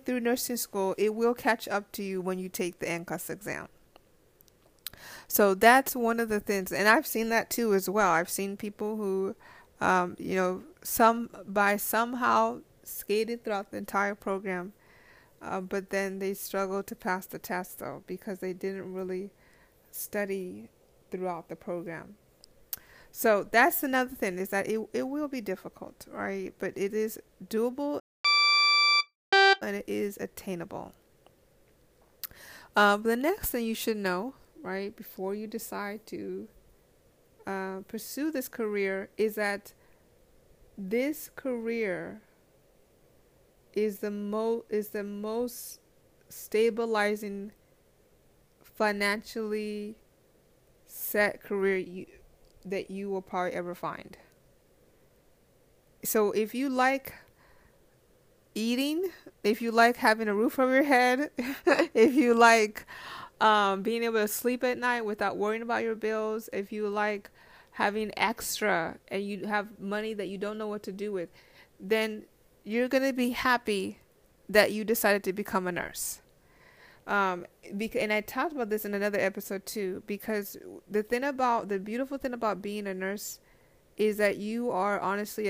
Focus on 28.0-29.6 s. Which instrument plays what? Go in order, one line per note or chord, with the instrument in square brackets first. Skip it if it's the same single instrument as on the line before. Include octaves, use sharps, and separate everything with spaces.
[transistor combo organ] D6
G4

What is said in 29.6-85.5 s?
and it is attainable. Um, the next thing you should know, right, before you decide to uh, pursue this career, is that this career is the mo is the most stabilizing financially set career you, that you will probably ever find. So if you like eating, if you like having a roof over your head, if you like um, being able to sleep at night without worrying about your bills, if you like having extra and you have money that you don't know what to do with, then you're going to be happy that you decided to become a nurse. Um, and I talked about this in another episode too, because the thing about the beautiful thing about being a nurse is that you are honestly